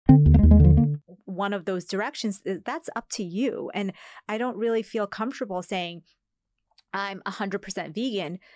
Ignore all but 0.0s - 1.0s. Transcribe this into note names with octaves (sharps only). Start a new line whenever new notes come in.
D3 C4
D#2
A#3
G#3
D#2
G#3
D3 F3
A#3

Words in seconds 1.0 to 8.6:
one of those directions that's up to you and i don't really feel comfortable saying I'm 100% vegan